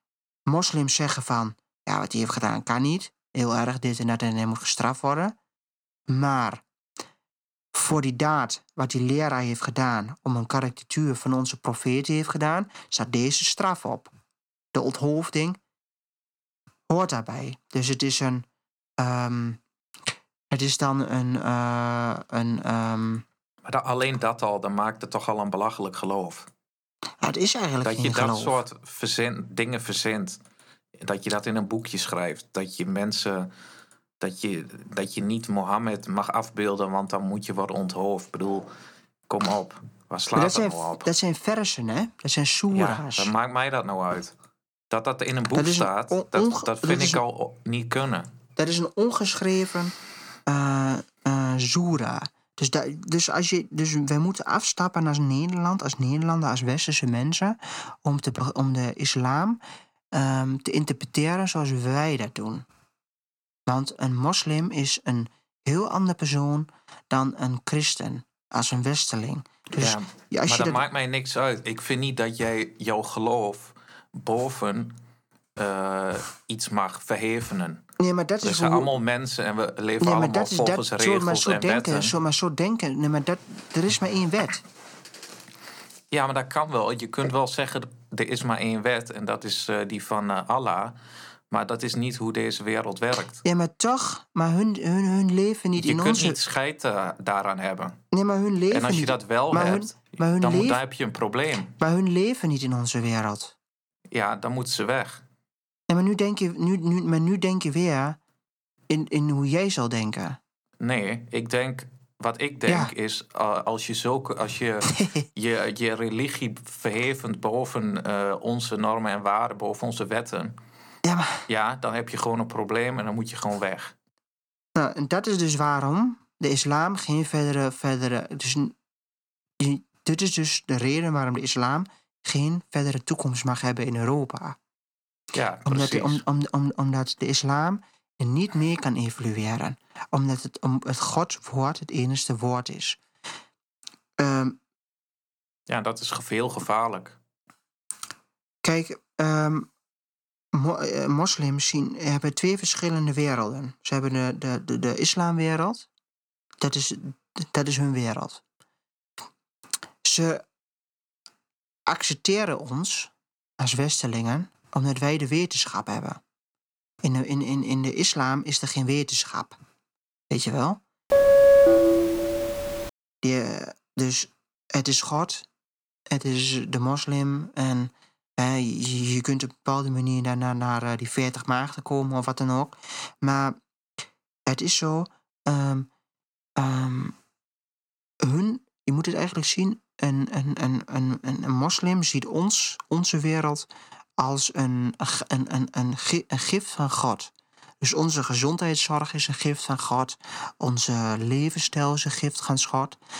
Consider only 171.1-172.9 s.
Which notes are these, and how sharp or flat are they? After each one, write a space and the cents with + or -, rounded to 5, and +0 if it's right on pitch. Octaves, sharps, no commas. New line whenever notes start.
C#5 +10
E4 +30
D5 -45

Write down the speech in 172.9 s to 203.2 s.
Die, eh, dus het is God, het is de moslim en eh, je, je kunt op een bepaalde manier naar, naar, eh, die 40 maagden komen of wat dan ook. Maar het is zo, ehm, ehm, hun, je moet het eigenlijk zien, een, een, een, een, een, moslim ziet ons, onze wereld, als een, een, een, een, een gift van God. Dus onze gezondheidszorg is een gift van God. Onze levensstijl is een gift van God.